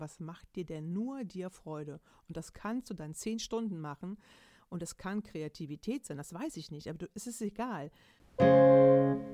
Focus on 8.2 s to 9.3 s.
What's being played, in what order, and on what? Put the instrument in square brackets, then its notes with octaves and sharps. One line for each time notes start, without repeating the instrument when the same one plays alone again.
[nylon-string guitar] C#3 G#3 [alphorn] C5